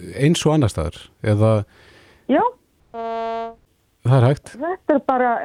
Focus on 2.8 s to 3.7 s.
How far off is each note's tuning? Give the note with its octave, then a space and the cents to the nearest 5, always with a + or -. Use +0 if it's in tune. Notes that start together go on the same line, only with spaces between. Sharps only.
A#3 -40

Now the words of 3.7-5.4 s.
Það er hægt. Þetta er bara,